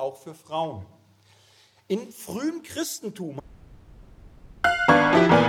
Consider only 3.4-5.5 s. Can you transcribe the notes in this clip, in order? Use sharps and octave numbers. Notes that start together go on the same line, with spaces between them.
F5 F#6
G#1 B3 D4 F5 C#6 G#6
F3 E4 G4
G#1 E2 A#2 B3 D5 G#5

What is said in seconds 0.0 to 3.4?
auch für Frauen. In frühem Christentum